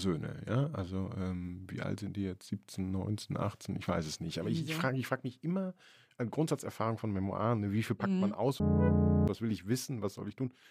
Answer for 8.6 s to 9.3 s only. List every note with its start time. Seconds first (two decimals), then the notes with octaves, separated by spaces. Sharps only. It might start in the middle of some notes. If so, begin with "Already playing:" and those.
Already playing: F2 D3 G#3
8.79 B4